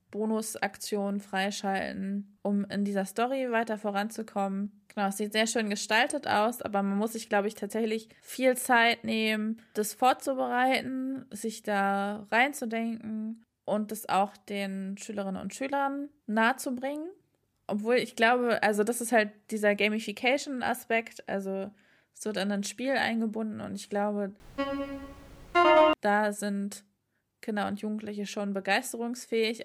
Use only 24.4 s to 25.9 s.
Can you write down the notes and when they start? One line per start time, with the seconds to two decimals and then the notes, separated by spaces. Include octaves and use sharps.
24.58 C#4
25.55 F4
25.65 D#4
25.77 D#4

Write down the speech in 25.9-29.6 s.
da sind Kinder und Jugendliche schon begeisterungsfähig,